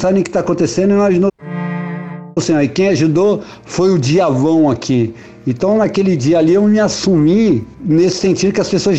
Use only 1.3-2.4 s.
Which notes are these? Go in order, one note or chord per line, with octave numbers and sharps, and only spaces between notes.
D3 F3